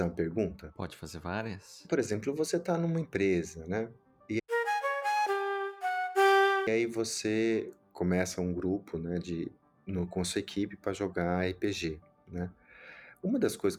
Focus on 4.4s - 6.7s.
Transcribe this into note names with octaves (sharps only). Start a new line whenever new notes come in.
A#4
G#5
C#5
G#5
G4
F#5
G4